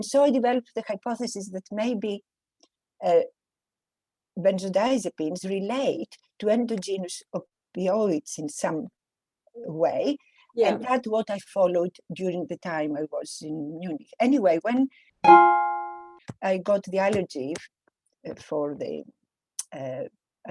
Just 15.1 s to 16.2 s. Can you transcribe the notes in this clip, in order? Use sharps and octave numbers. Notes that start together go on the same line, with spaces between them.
F4 G#5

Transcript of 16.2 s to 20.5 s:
I got the allergy uh, for the uh,